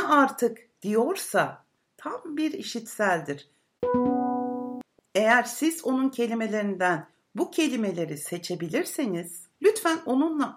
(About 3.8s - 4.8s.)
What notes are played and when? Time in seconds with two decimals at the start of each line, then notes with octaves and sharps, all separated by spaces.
3.83 B4
3.94 B3
4.06 C#4